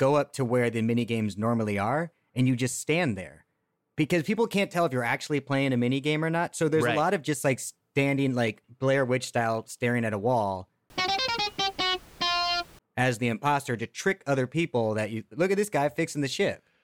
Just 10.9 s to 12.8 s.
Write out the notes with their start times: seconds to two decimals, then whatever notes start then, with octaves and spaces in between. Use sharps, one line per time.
10.98 F#4
11.08 G4
11.19 C5
11.28 A#4
11.39 G#4
11.59 G4
11.80 F#4
12.21 F4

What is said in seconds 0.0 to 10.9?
go up to where the mini games normally are, and you just stand there, because people can't tell if you're actually playing a mini game or not. So there's Right. a lot of just like standing, like Blair Witch style, staring at a wall